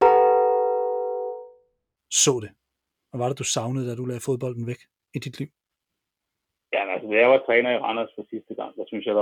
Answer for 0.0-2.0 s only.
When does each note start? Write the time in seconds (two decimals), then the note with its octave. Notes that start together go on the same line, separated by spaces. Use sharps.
0.01 G4 A4 B4 F#5 A#5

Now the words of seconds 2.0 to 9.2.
så det. Og var det, du savnede, da du lagde fodbolden væk i dit liv? Ja, altså, da jeg var træner i Randers for sidste gang, der synes jeg, der